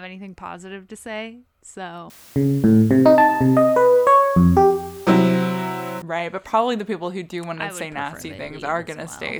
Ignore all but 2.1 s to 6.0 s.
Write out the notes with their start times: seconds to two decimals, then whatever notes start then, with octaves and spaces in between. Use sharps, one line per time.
2.36 C#3
2.64 A2
2.91 C3
3.06 D#4
3.18 A5
3.41 C3
3.57 D#5
3.76 B4
4.07 C#5
4.36 F2
4.57 G4
5.07 C3 F#3 C4 E4